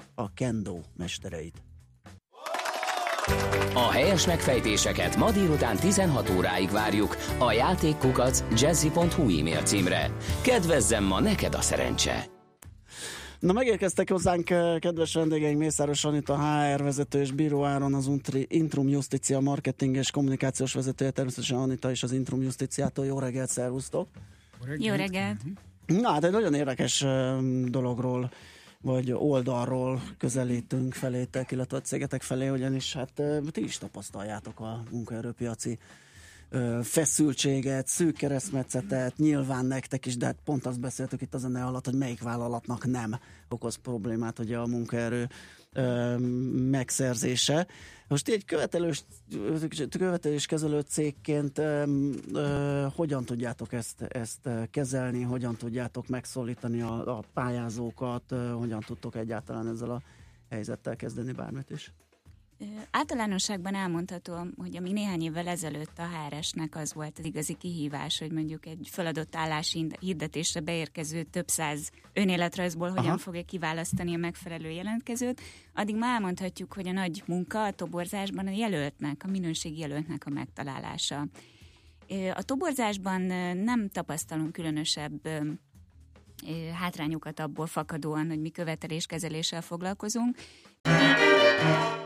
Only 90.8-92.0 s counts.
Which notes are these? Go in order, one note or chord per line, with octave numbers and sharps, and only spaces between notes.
D#2 C3 E3
F2 G#3 C#4
D4 G4 A#4
A#2 A#3 D5
A2 D#3
A3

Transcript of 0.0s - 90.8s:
A kendo mestereit. A helyes megfejtéseket ma délután 16 óráig várjuk a játékkukac jazzy.hu e-mail címre. Kedvezzem ma neked a szerencse! Na megérkeztek hozzánk kedves vendégeink Mészáros Anita, HR vezető és Bíró Áron, az Intrum Justicia marketing és kommunikációs vezetője, természetesen Anita és az Intrum Justiciától. Jó reggelt, szervusztok! Jó reggelt! Na hát egy nagyon érdekes dologról vagy oldalról közelítünk felétek, illetve a cégetek felé, ugyanis hát ti is tapasztaljátok a munkaerőpiaci feszültséget, szűk keresztmetszetet, nyilván nektek is, de hát pont azt beszéltük itt a zene alatt, hogy melyik vállalatnak nem okoz problémát ugye a munkaerő ö, megszerzése. Most egy követelős, követelős kezelő cégként ö, hogyan tudjátok ezt, ezt kezelni, hogyan tudjátok megszólítani a, a pályázókat, hogyan tudtok egyáltalán ezzel a helyzettel kezdeni bármit is? Általánosságban elmondható, hogy ami néhány évvel ezelőtt a HRS-nek az volt az igazi kihívás, hogy mondjuk egy feladott állás hirdetésre beérkező több száz önéletrajzból hogyan Aha. fogja kiválasztani a megfelelő jelentkezőt, addig már elmondhatjuk, hogy a nagy munka a toborzásban a jelöltnek, a minőségi jelöltnek a megtalálása. A toborzásban nem tapasztalunk különösebb hátrányokat abból fakadóan, hogy mi követeléskezeléssel foglalkozunk.